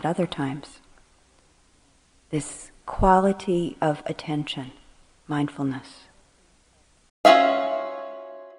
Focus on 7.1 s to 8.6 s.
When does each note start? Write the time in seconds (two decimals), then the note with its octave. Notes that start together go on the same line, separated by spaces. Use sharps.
7.25 C#4 F4 F#4 E5 F5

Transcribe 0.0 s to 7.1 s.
other times. This quality of attention, mindfulness,